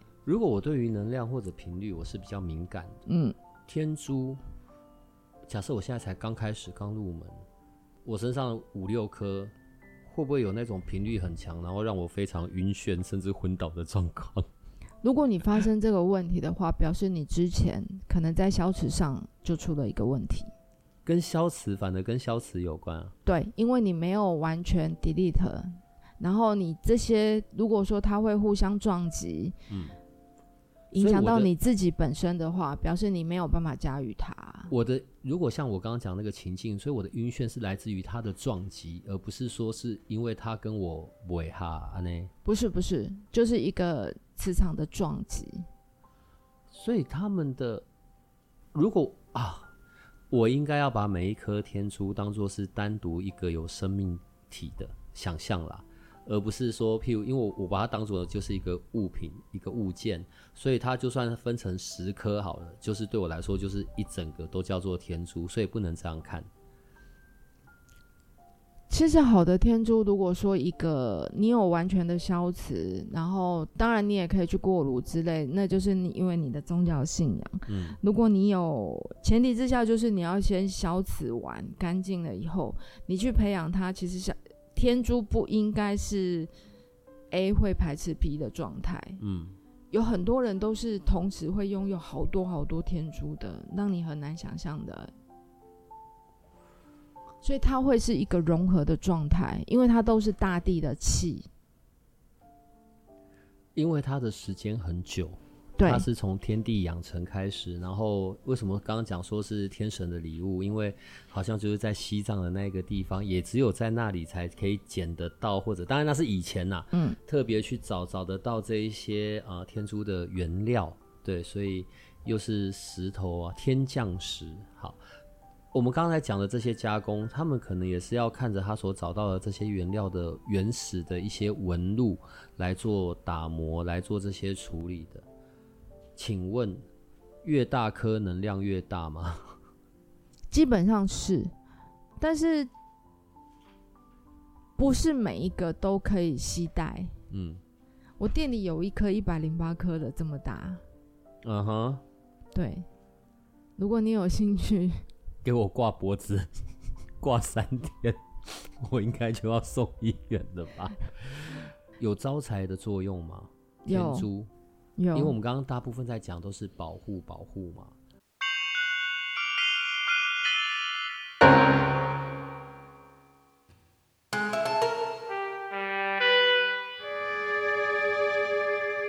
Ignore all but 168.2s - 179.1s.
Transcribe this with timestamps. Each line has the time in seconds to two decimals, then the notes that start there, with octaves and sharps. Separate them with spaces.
168.41 C#6 G6 C7 C#7 F7 F#7
168.75 F#6
169.36 D6 F6 D7 F7
169.58 F6 B6 C7 D#7 F7 G7
170.07 D6 F6 F#6 C7 D#7 F7
170.44 E6 A6 B6 D#7 F#7 G7
171.41 C#2 C4 C#4 A#4 F#6
174.33 G#3
174.53 E4
174.65 A5
174.82 A#4
175.30 G4
175.72 G3
176.20 B4
177.02 G#4 D5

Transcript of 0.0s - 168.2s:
如果我对于能量或者频率我是比较敏感的，嗯，天珠。假设我现在才刚开始刚入门，我身上五六颗，会不会有那种频率很强，然后让我非常晕眩甚至昏倒的状况？如果你发生这个问题的话，表示你之前可能在消磁上就出了一个问题。跟消磁，反而跟消磁有关啊？对，因为你没有完全 delete 然后你这些如果说它会互相撞击，嗯。影响到你自己本身的话，表示你没有办法驾驭它。我的如果像我刚刚讲那个情境，所以我的晕眩是来自于它的撞击，而不是说是因为它跟我尾哈呢？不是不是，就是一个磁场的撞击。所以他们的如果啊，我应该要把每一颗天珠当做是单独一个有生命体的想象啦。而不是说，譬如，因为我我把它当做就是一个物品，一个物件，所以它就算分成十颗好了，就是对我来说就是一整个都叫做天珠，所以不能这样看。其实好的天珠，如果说一个你有完全的消磁，然后当然你也可以去过炉之类，那就是你因为你的宗教信仰。嗯，如果你有前提之下，就是你要先消磁完干净了以后，你去培养它，其实像。天珠不应该是 A 会排斥 B 的状态。嗯，有很多人都是同时会拥有好多好多天珠的，让你很难想象的。所以它会是一个融合的状态，因为它都是大地的气。因为它的时间很久。对，它是从天地养成开始，然后为什么刚刚讲说是天神的礼物？因为好像就是在西藏的那个地方，也只有在那里才可以捡得到，或者当然那是以前呐、啊，嗯，特别去找找得到这一些啊、呃、天珠的原料，对，所以又是石头啊，天降石。好，我们刚才讲的这些加工，他们可能也是要看着他所找到的这些原料的原始的一些纹路来做打磨，来做这些处理的。请问，越大颗能量越大吗？基本上是，但是不是每一个都可以携带。嗯，我店里有一颗一百零八颗的这么大。嗯哼，对，如果你有兴趣，给我挂脖子，挂三天，我应该就要送医院了吧？有招财的作用吗？天珠。有，因为我们刚刚大部分在讲都是保护保护嘛，